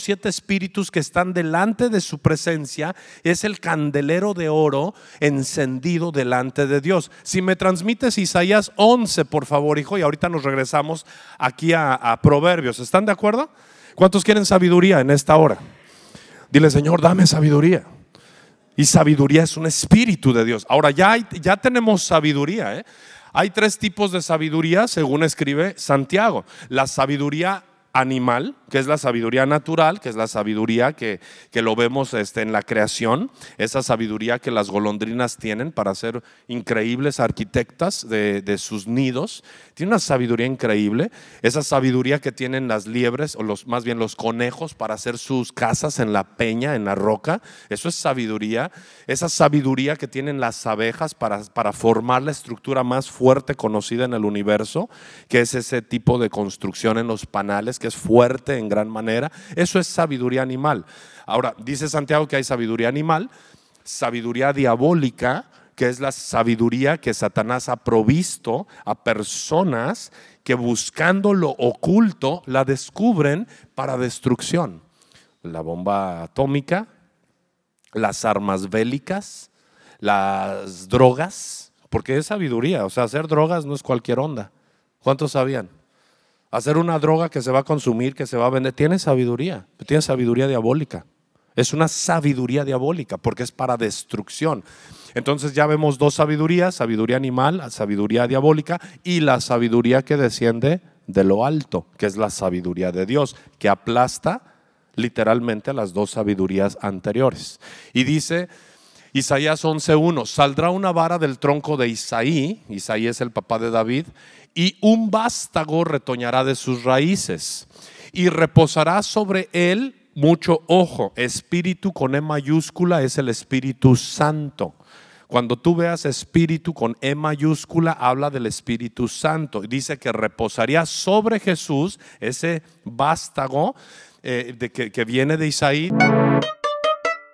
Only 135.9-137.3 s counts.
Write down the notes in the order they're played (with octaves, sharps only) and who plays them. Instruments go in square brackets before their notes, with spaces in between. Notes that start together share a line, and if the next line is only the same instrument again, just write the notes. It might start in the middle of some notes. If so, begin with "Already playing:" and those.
Already playing: [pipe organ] C#3 E3 A3
[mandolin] F#5
D#5
D5
D#5
E5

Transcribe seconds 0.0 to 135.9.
siete espíritus que están delante de su presencia, es el candelero de oro encendido delante de Dios. Si me transmites Isaías 11, por favor, hijo, y ahorita nos regresamos aquí a, Proverbios, ¿están de acuerdo? ¿Cuántos quieren sabiduría en esta hora? Dile, Señor, dame sabiduría. Y sabiduría es un espíritu de Dios. Ahora ya, ya tenemos sabiduría, ¿eh? Hay tres tipos de sabiduría, según escribe Santiago. La sabiduría animal, que es la sabiduría natural, que es la sabiduría que, lo vemos este, en la creación, esa sabiduría que las golondrinas tienen para ser increíbles arquitectas de, sus nidos, tiene una sabiduría increíble, esa sabiduría que tienen las liebres, o los, más bien los conejos, para hacer sus casas en la peña, en la roca, eso es sabiduría, esa sabiduría que tienen las abejas para, para formar la estructura más fuerte conocida en el universo, que es ese tipo de construcción en los panales, que es fuerte en gran manera. Eso es sabiduría animal. Ahora, dice Santiago que hay sabiduría animal, sabiduría diabólica, que es la sabiduría que Satanás ha provisto a personas que buscando lo oculto la descubren para destrucción. La bomba atómica, las armas bélicas, las drogas, porque es sabiduría, o sea, hacer drogas no es cualquier onda. ¿Cuántos sabían? Hacer una droga que se va a consumir, que se va a vender, tiene sabiduría, tiene sabiduría diabólica. Es una sabiduría diabólica porque es para destrucción. Entonces ya vemos dos sabidurías, sabiduría animal, sabiduría diabólica y la sabiduría que desciende de lo alto, que es la sabiduría de Dios, que aplasta literalmente a las dos sabidurías anteriores. Y dice Isaías 11.1, saldrá una vara del tronco de Isaí, Isaí es el papá de David, y un vástago retoñará de sus raíces y reposará sobre él mucho ojo. Espíritu con E mayúscula es el Espíritu Santo. Cuando tú veas espíritu con E mayúscula, habla del Espíritu Santo. Dice que reposaría sobre Jesús ese vástago eh, que, que, viene de Isaí.